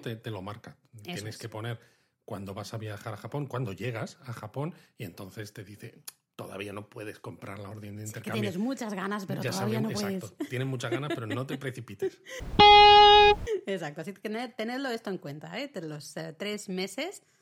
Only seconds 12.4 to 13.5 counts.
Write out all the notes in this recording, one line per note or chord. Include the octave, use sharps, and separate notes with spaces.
G#4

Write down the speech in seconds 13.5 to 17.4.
Exacto, así que tened- tenedlo esto en cuenta, ¿eh? Los eh, tres meses,